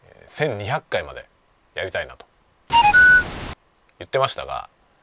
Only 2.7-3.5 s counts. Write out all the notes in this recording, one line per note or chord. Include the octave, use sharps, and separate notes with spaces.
A#5
G#5
F#6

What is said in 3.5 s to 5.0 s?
言ってましたが、